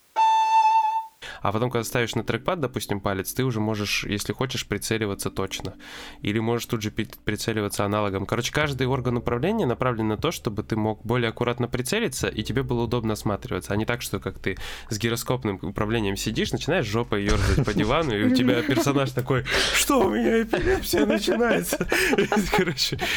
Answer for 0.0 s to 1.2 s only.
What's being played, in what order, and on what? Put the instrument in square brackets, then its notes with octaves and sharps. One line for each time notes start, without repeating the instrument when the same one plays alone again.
[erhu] A5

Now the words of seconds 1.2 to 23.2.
А потом, когда ставишь на трекпад, допустим, палец, ты уже можешь, если хочешь, прицеливаться точно. Или можешь тут же прицеливаться аналогом. Короче, каждый орган управления направлен на то, чтобы ты мог более аккуратно прицелиться, и тебе было удобно осматриваться, а не так, что как ты с гироскопным управлением сидишь, начинаешь жопой ерзать по дивану, и у тебя персонаж такой, что у меня эпилепсия начинается. Короче,